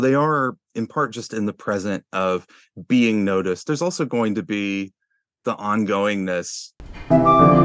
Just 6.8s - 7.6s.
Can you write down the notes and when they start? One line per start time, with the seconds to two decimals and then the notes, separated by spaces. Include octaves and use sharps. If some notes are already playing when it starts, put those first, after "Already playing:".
7.10 C3 E3 E5
7.25 D6
7.39 D3 F3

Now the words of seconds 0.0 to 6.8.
they are in part just in the present of being noticed. There's also going to be the ongoingness